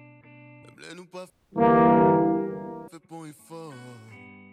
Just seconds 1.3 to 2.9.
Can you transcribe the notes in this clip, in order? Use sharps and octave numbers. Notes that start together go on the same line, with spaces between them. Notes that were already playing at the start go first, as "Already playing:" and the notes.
G1 G2 E3 G3 A#3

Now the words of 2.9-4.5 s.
fe pon e for